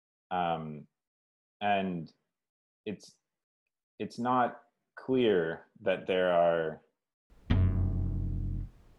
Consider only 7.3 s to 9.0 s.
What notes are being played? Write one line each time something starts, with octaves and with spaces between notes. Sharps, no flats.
F1 F#2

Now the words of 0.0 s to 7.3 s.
um, and it's it's not clear that there are